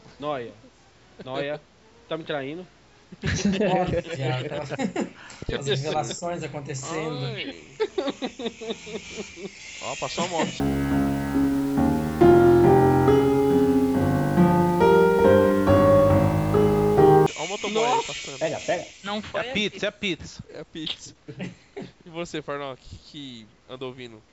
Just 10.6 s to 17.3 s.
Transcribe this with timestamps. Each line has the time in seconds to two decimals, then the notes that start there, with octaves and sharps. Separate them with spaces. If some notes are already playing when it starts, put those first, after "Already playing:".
Already playing: C#2
10.91 C#2
11.35 C#3
11.77 D#2
12.21 F1 F4
12.64 F1 G4
13.07 C#3 G#4
13.50 F2
13.94 G1
14.37 F3
14.80 G3 A#4
15.19 A#4
15.24 G2 C5
15.67 G#1 C#5
16.10 G#1
16.54 G#3 G#4
16.97 D#3 G4